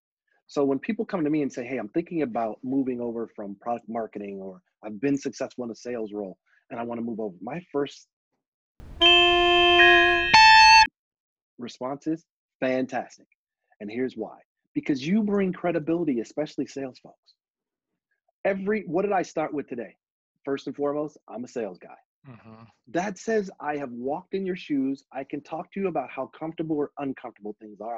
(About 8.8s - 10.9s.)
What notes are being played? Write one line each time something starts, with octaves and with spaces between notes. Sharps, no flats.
F4 E7 G7
G#6 A#6 D#7
A5 C#7